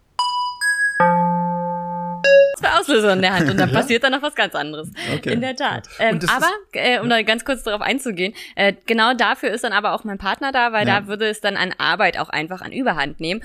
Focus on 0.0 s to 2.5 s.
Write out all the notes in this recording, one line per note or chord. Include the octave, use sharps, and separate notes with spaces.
B5
G#6
F3
C#5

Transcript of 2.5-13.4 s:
zwei Auslöser in der Hand und dann passiert dann noch was ganz anderes. Okay. In der Tat. Ähm, aber, äh, um da ganz kurz darauf einzugehen, Äh, genau dafür ist dann aber auch mein Partner da, weil Ja. da würde es dann an Arbeit auch einfach an Überhand nehmen.